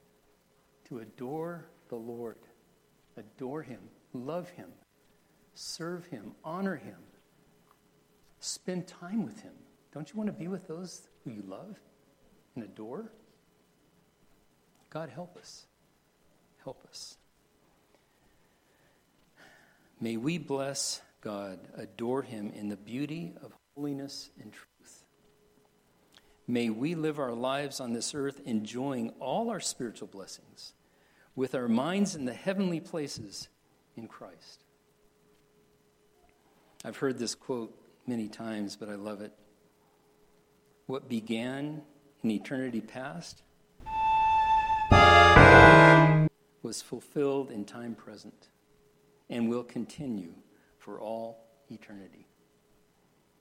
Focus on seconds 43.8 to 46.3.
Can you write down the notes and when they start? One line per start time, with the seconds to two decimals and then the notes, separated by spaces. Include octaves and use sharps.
43.91 A5
44.91 F2 G#4 D5 F5 D#6
45.36 F1 F#2 D4 E4 G#4 A#4 C5 F#6
45.64 D#3